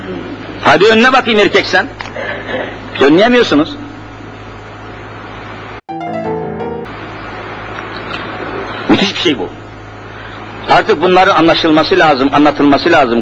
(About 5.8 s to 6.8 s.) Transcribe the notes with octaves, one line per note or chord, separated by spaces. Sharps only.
E3 G5
F5
A1
E5
E2 A4
F1
E2 A#4